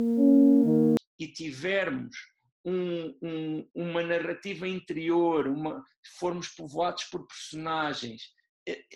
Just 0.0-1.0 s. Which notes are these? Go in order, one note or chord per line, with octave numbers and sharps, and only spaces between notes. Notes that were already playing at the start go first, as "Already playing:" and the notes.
Already playing: A#3
C#4
D#3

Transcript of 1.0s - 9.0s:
e tivermos um, um, uma narrativa interior, uma, formos povoados por personagens eh,